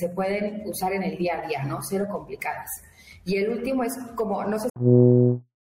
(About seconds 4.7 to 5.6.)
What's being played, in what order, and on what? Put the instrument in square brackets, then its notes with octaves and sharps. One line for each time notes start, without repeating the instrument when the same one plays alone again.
[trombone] B2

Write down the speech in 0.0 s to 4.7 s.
se pueden usar en el día a día, ¿no? Cero complicadas. Y el último es como, no sé